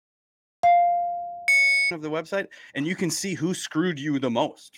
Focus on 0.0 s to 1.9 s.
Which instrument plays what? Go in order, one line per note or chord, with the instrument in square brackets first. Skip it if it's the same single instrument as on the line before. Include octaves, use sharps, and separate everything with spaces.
[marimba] F5
[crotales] C#7